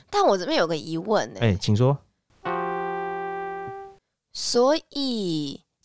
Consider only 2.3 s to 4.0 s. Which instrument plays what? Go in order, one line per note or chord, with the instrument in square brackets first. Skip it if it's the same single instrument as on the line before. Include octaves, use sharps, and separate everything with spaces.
[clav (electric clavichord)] F3 F#4 [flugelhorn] G4